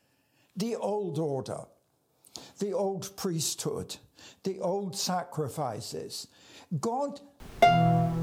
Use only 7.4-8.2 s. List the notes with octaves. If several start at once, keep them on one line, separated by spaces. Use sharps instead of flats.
B2 E3 F5